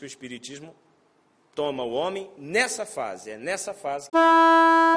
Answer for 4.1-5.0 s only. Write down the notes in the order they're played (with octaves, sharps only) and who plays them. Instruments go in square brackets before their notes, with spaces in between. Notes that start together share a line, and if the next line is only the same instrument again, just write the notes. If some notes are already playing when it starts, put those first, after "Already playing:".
[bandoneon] E4